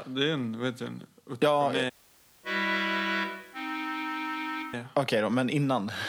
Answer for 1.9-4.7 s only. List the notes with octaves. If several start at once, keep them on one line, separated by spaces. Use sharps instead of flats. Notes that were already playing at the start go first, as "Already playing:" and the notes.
G3 E4 F#4 B4 D#5 E5
C4 D#4